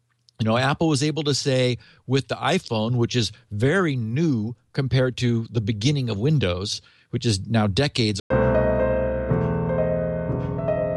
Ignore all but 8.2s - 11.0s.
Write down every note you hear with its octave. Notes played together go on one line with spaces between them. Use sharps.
C2 B2 A3 C5
D#5
C5
E2 B2 A3
C5
D#5
F#1 E2 B2
E5
D#5
C5